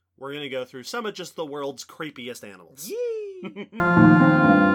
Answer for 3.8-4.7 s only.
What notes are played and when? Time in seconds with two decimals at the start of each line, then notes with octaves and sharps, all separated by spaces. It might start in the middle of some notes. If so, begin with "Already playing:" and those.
Already playing: F3 F4
3.97 D#2
4.20 C4
4.43 G2